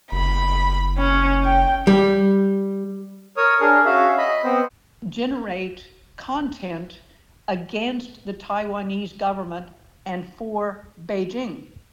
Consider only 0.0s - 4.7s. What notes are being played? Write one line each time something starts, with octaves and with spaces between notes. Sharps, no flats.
F#1 B5
C#4
G5
G3
A#4 C#5 D#6
D4 G#4 A#4
C#4 F#4 G#4 E5 F5
D#5 B5
B3 C4 C5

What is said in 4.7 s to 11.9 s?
generate content against the Taiwanese government and for Beijing.